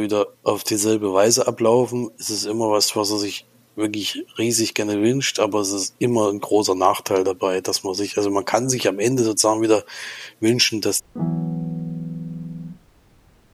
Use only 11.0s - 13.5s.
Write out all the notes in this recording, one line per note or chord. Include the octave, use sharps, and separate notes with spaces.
E3 F#3 B3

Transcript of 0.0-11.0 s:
wieder auf dieselbe Weise ablaufen. Es ist immer was, was er sich wirklich riesig gerne wünscht, aber es ist immer ein großer Nachteil dabei, dass man sich, also man kann sich am Ende sozusagen wieder wünschen, dass